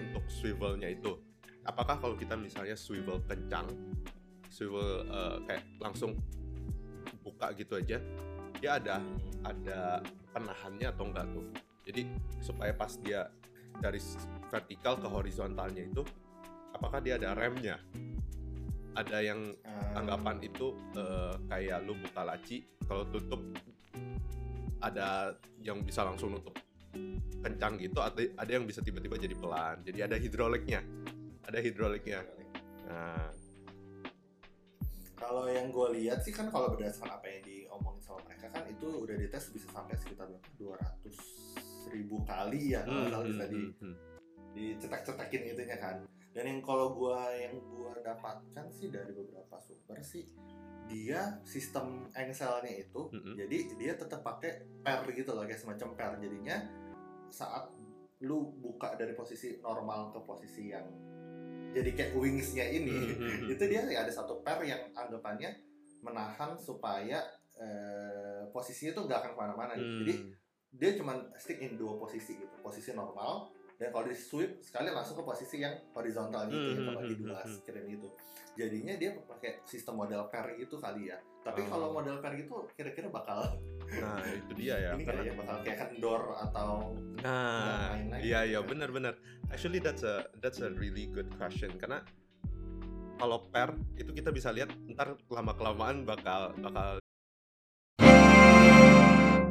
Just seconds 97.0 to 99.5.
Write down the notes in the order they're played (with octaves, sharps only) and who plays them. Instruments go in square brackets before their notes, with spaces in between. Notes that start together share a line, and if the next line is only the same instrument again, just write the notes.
[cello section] D2 F3 G3 C4 C5